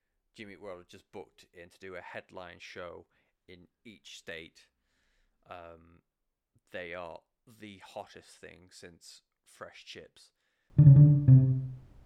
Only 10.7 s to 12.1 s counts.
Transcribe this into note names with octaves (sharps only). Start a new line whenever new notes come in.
D3
C#3
D3
C3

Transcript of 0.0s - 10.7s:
Jimmy Eat World just booked in to do a headline show in each state. Um, they are the hottest thing since fresh chips,